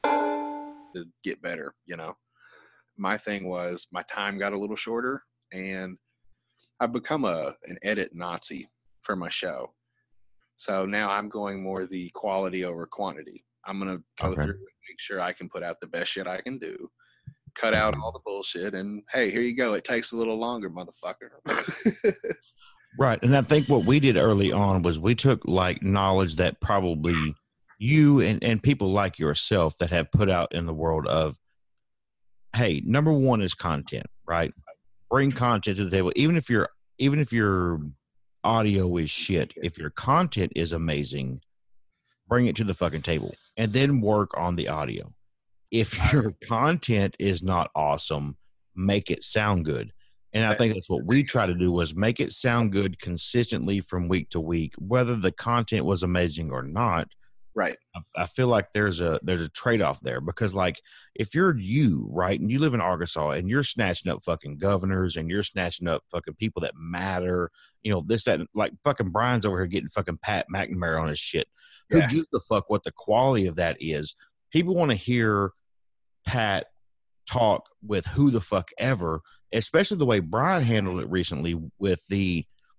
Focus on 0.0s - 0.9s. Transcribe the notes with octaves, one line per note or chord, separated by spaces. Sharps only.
D4 G#4